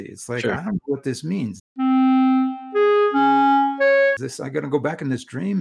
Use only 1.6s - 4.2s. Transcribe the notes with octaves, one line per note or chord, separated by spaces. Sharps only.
C4
G#4
C#4
C#5